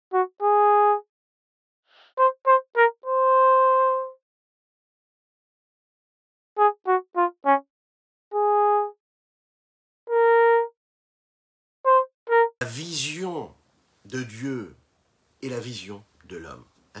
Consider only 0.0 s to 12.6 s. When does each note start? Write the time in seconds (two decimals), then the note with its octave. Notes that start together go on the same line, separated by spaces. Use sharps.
0.13 F#4
0.42 G#4
2.18 C5
2.47 C5
2.76 A#4
3.06 C5
6.58 G#4
6.87 F#4
7.17 F4
7.46 C#4
8.34 G#4
10.10 A#4
11.86 C5
12.30 A#4